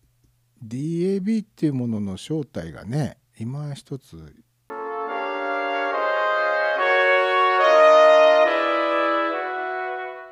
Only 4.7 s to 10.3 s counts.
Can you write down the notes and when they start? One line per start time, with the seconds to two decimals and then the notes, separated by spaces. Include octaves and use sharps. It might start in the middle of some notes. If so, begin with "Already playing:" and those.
Already playing: A#3 C#4 F4 A4
5.07 D4 G4 A#4 C#5 F5
5.91 C#4 F4 G#4 C5 D#5
6.76 F#4 A#4 C#5
7.60 D4 F4 A#4 D#5
8.45 E4 G#4 B4 D5
9.29 F#4 B4 E5